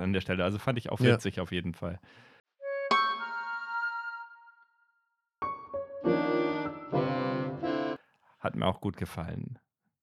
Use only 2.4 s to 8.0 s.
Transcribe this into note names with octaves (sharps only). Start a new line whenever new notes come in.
C#5
C#6 E6 G6
A#5 F6
C#6
C#5
D#3 F3 A#3 C#4 D4
E6
G1 C3 F4 B4
D3 C4 E4 F4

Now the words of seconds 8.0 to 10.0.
Hat mir auch gut gefallen.